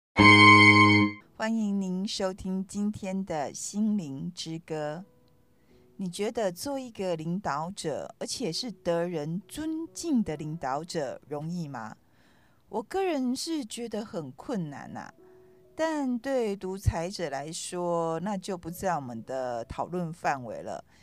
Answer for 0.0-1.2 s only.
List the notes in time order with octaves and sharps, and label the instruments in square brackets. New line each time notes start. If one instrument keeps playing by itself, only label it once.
[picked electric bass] G#2 [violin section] C6 C#7